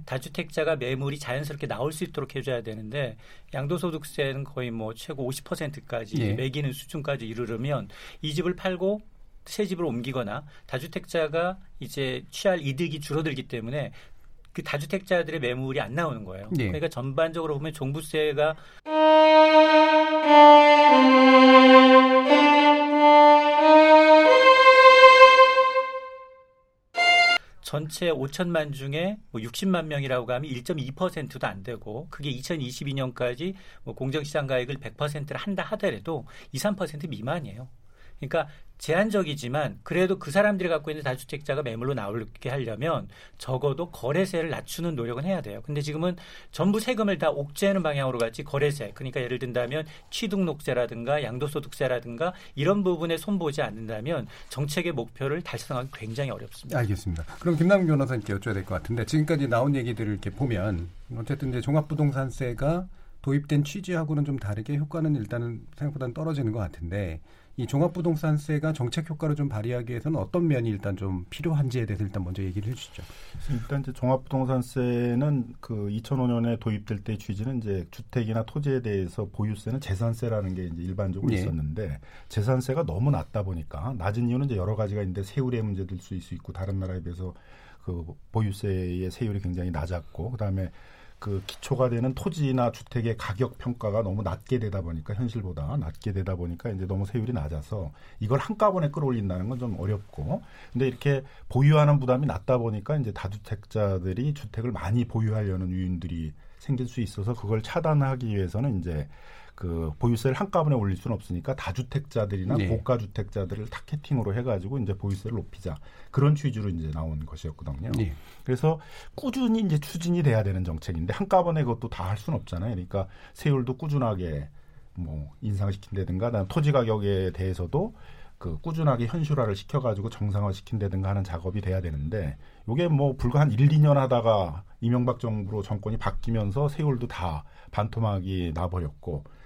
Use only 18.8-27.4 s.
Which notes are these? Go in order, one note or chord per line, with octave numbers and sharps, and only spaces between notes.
D#4
D4
C4
D4
D4
D#4
C5
F5